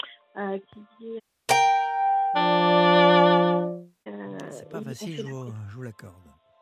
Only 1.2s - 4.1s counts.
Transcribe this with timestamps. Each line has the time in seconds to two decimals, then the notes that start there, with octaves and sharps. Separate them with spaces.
1.49 A#4 G5
2.36 F3 D4 D5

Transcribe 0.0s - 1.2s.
euh, qui dit.